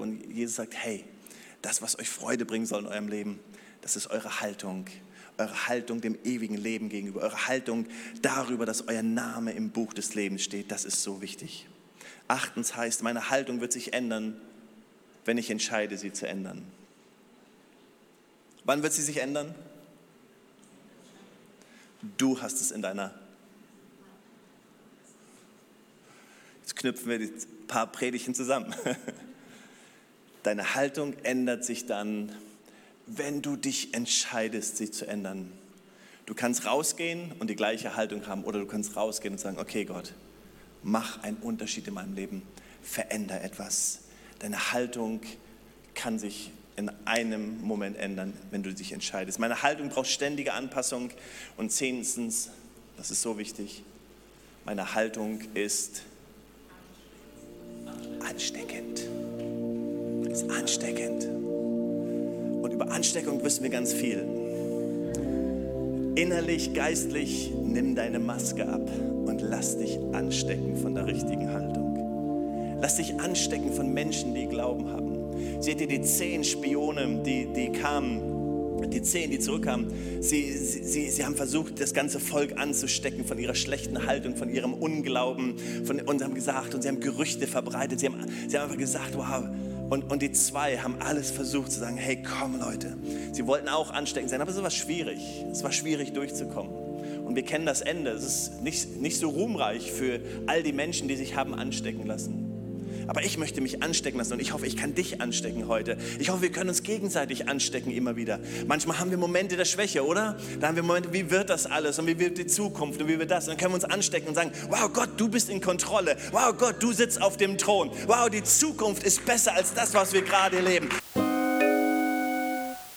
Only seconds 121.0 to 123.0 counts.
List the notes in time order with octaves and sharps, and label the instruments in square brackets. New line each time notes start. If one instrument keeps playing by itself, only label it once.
[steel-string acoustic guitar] C4 C5 D#5 [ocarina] D#4 [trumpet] F#5
[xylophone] G#4 D5 D#7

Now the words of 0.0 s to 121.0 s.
Und Jesus sagt, hey, das, was euch Freude bringen soll in eurem Leben, das ist eure Haltung. Eure Haltung dem ewigen Leben gegenüber. Eure Haltung darüber, dass euer Name im Buch des Lebens steht. Das ist so wichtig. Achtens heißt, meine Haltung wird sich ändern, wenn ich entscheide, sie zu ändern. Wann wird sie sich ändern? Du hast es in deiner. Jetzt knüpfen wir die paar Predigten zusammen. Deine Haltung ändert sich dann, wenn du dich entscheidest, sie zu ändern. Du kannst rausgehen und die gleiche Haltung haben oder du kannst rausgehen und sagen, okay Gott, mach einen Unterschied in meinem Leben, veränder etwas. Deine Haltung kann sich in einem Moment ändern, wenn du dich entscheidest. Meine Haltung braucht ständige Anpassung und zehntens, das ist so wichtig, meine Haltung ist ansteckend ist ansteckend. Und über Ansteckung wissen wir ganz viel. Innerlich, geistlich, nimm deine Maske ab und lass dich anstecken von der richtigen Haltung. Lass dich anstecken von Menschen, die Glauben haben. Seht ihr die zehn Spione, die, die kamen die zehn, die zurückkamen, sie, sie, sie, haben versucht, das ganze Volk anzustecken von ihrer schlechten Haltung, von ihrem Unglauben, von, und haben gesagt, und sie haben Gerüchte verbreitet, sie haben, sie haben einfach gesagt, wow, Und, und die zwei haben alles versucht zu sagen, hey, komm Leute. Sie wollten auch ansteckend sein, aber es war schwierig. Es war schwierig durchzukommen. Und wir kennen das Ende. Es ist nicht, nicht so ruhmreich für all die Menschen, die sich haben anstecken lassen. Aber ich möchte mich anstecken lassen und ich hoffe, ich kann dich anstecken heute. Ich hoffe, wir können uns gegenseitig anstecken immer wieder. Manchmal haben wir Momente der Schwäche, oder? Da haben wir Momente, wie wird das alles und wie wird die Zukunft und wie wird das? Und dann können wir uns anstecken und sagen, wow Gott, du bist in Kontrolle. Wow Gott, du sitzt auf dem Thron. Wow, die Zukunft ist besser als das, was wir gerade leben.